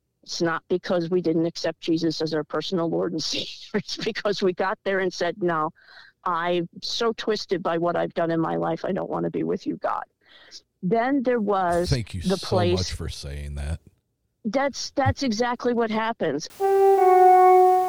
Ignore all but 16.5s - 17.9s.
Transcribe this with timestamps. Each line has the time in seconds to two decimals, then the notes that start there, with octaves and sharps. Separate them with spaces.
16.61 G4
16.98 F#4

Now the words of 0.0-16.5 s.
It's not because we didn't accept Jesus as our personal Lord and Savior. It's because we got there and said, No, I'm so twisted by what I've done in my life. I don't want to be with you, God. Then there was Thank you the so place. much for saying that. That's that's exactly what happens.